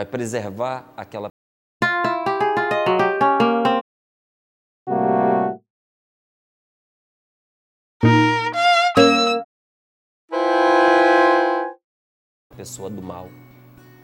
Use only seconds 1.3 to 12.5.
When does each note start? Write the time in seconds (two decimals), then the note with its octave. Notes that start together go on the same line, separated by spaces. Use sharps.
1.82 F4
2.04 E4
2.26 G4
2.40 G#4
2.57 F4
2.71 D#5
2.86 F#3
2.99 G4
3.21 C#4
3.40 A#3
3.65 C4
4.88 A2 C3 G3 A3 A#3 F#4
8.03 A#2 D#4 A#4
8.54 F5
8.97 A#3 C#4 E6
10.32 E4 F4 B4 C5 G5 G#5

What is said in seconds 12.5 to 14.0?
pessoa do mal.